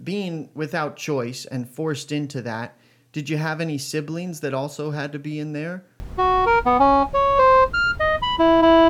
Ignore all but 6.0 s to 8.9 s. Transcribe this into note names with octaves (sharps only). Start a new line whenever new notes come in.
F#4
A#4
B3
C#4
C#5
C5
F6
D#5
B5
E4
E4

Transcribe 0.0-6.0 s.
being without choice and forced into that, did you have any siblings that also had to be in there